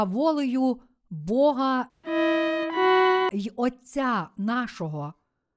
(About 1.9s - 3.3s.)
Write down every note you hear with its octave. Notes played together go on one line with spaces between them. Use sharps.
E4 D#5
F#4 B5